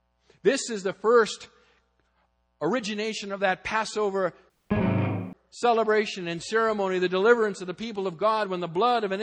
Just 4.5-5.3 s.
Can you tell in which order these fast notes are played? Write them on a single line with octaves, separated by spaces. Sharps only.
G#3 G#2 F#3 C3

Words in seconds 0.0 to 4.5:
This is the first origination of that Passover